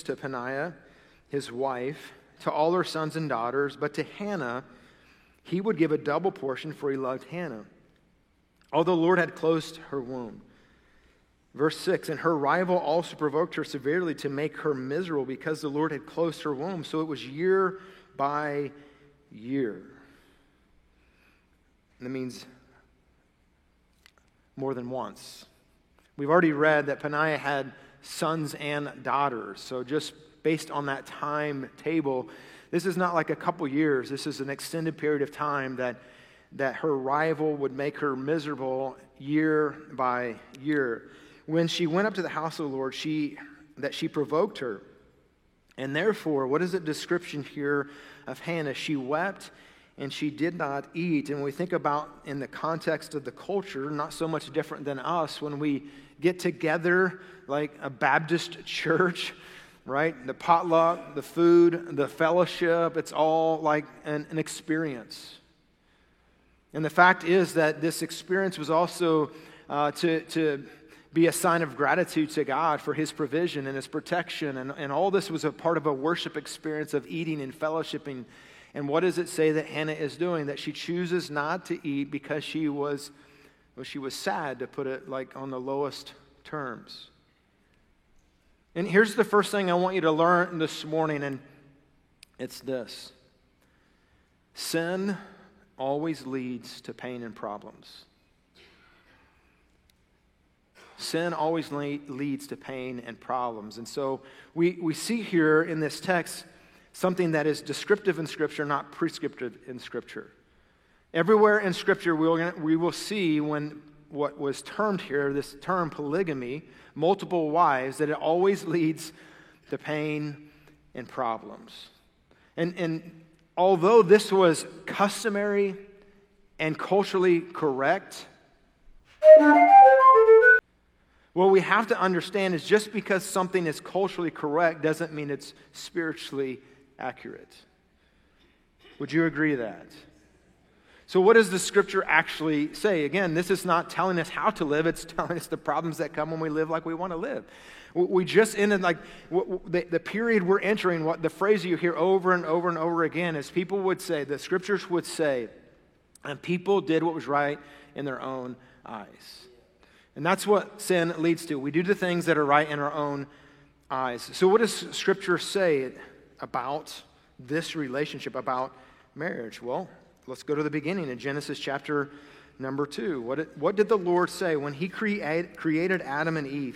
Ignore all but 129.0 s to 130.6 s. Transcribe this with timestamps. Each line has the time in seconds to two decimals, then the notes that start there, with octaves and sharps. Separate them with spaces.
129.23 D#5
129.38 D4
129.54 F5
129.66 G5
129.83 C5
129.98 C6
130.13 A4
130.25 A4
130.40 B4